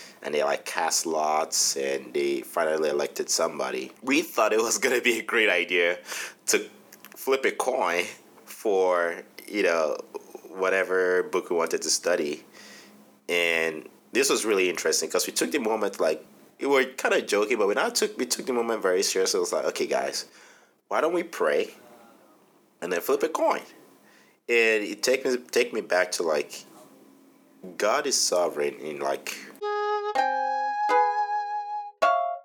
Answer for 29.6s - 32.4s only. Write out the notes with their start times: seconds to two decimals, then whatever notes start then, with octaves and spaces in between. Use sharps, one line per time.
29.61 G#4
30.15 C4 G5 G#5
30.89 G#4 B4
32.02 C#5 E5 F5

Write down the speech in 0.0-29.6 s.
and they like cast lots, and they finally elected somebody. We thought it was gonna be a great idea to flip a coin for you know whatever book we wanted to study, and this was really interesting because we took the moment like we were kind of joking, but we not took we took the moment very seriously. It was like, okay, guys, why don't we pray? and then flip a coin. And it take me take me back to like God is sovereign in like